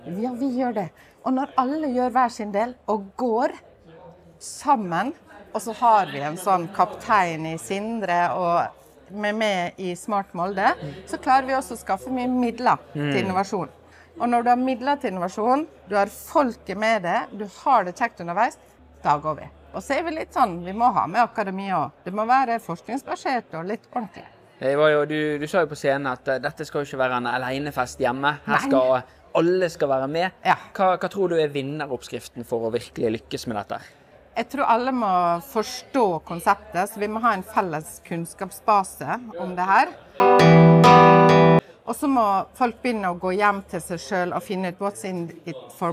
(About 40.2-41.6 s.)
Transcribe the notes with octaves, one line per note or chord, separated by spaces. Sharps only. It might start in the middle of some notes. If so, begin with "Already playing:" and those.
Already playing: G3 B3
E3
G3 B3
E3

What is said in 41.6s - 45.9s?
Og så må folk begynne å gå hjem til seg sjøl og finne ut 'what's in it for